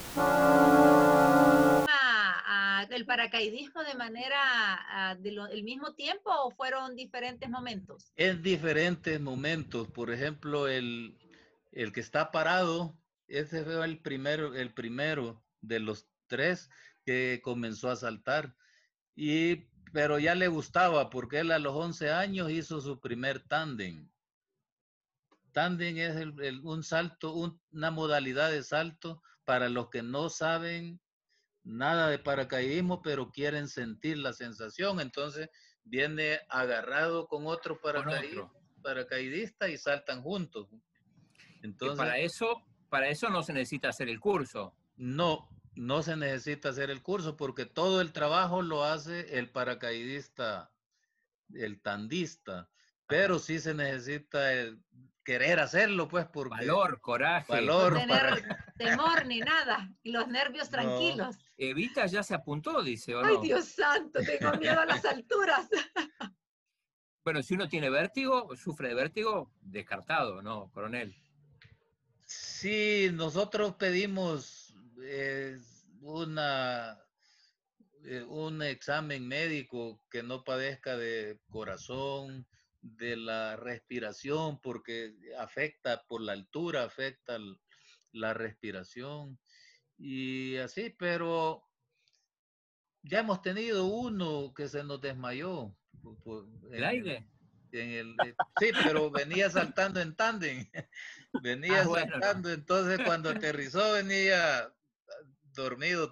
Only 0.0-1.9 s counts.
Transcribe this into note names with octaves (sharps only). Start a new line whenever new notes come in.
D3 F3 C#4 D4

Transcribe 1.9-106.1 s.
a, el paracaidismo de manera del mismo tiempo o fueron diferentes momentos? En diferentes momentos. Por ejemplo, el, el que está parado, ese fue el primero, el primero de los tres que comenzó a saltar. Y, pero ya le gustaba porque él a los 11 años hizo su primer tándem. Tándem es un salto, una modalidad de salto para los que no saben nada de paracaidismo, pero quieren sentir la sensación. Entonces viene agarrado con otro paracaidista, y saltan juntos. Entonces, para eso, para eso no se necesita hacer el curso. No, no se necesita hacer el curso porque todo el trabajo lo hace el paracaidista, el tandista, pero sí se necesita el querer hacerlo, pues, por Valor, coraje. Valor. No tener temor ni nada, y los nervios tranquilos. Evita ya se apuntó, dice, ¿o Ay, Dios santo, tengo miedo a las alturas. bueno, si uno tiene vértigo, sufre de vértigo, descartado, ¿no, coronel? Sí, nosotros pedimos es una, eh, un examen médico que no padezca de corazón, de la respiración, porque afecta por la altura, afecta la respiración y así, pero ya hemos tenido uno que se nos desmayó. ¿El aire? En el, sí, pero venía saltando en tándem. Venía ah, saltando, entonces cuando aterrizó venía dormido